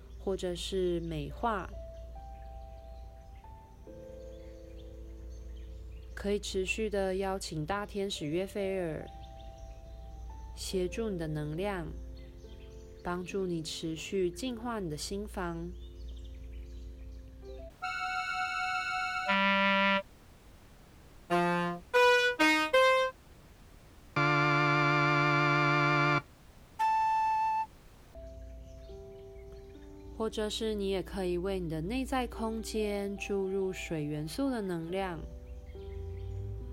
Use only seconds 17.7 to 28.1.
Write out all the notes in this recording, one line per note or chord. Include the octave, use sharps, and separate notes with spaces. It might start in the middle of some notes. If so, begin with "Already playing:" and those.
F#5 E6 F6
G3
F3
B4
D#4
C5
D3 F4 D6
A5